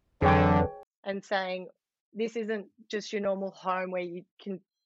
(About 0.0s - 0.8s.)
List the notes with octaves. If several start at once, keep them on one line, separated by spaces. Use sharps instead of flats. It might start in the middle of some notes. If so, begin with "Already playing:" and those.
F2 D3 E3 F#3 G#4 C#5 G5